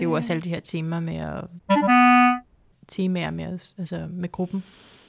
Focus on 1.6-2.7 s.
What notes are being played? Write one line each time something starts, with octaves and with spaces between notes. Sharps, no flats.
G3
D4
G3
B3